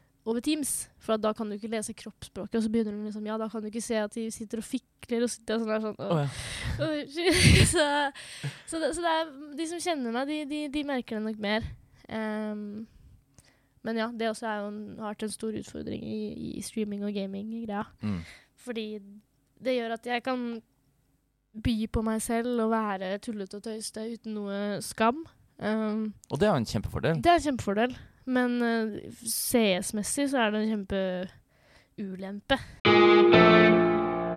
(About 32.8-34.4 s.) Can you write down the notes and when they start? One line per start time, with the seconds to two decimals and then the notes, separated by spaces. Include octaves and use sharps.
32.86 A#2 G#3
33.33 A#1 A3